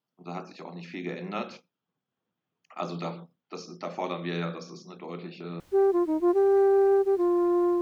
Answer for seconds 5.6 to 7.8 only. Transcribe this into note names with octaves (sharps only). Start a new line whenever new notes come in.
G4
F4
D#4
F4
G4
G4
F4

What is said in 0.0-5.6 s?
Und da hat sich auch nicht viel geändert. Also da, das, da fordern wir ja, dass es eine deutliche